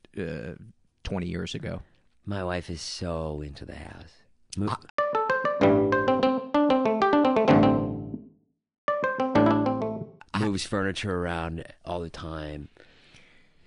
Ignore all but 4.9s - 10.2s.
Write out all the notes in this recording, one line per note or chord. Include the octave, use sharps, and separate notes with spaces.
D5
A4
C5
D5
A1 G2 E3 G3
C5
C4
C4
D4
C4
A3
G4
D4
C4
A3
A1 G2 D3 A3 C4
C4
D5
C5
C4
A1 A2 G3 D4
E4
D4
C4
A3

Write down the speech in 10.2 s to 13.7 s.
moves furniture around all the time.